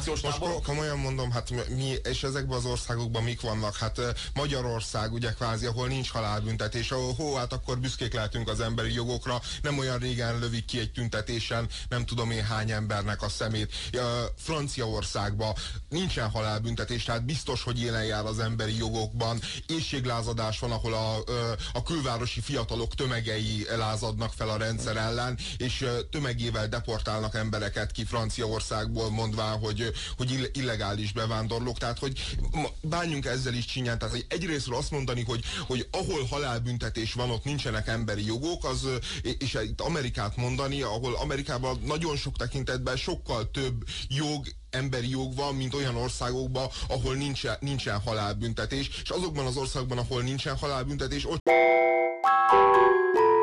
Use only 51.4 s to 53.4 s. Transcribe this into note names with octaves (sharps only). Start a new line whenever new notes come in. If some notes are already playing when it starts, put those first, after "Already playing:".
F4 B4 E5 G5 C7 C#7
G5 C#6 E6 G#6
G4 B4 G5 A5 B5 C#6
F#4 C6 G#6
F4 A4 A#5 B5